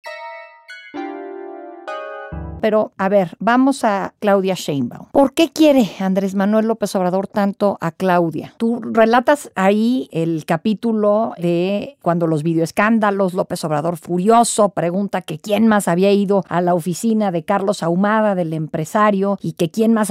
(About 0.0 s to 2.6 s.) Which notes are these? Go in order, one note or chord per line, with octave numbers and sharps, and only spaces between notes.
D#5 E5 A#5 B6 C#7 E7
F#6 G#6 C7 C#7
D4 E4 F4 G4
G#4 C#5 D#5 G5 D#6 F#6
D2 G2 E3